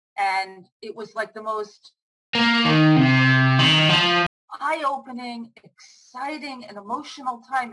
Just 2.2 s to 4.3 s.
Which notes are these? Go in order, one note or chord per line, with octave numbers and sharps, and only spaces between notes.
A#3
D#3
C3
D#3
F3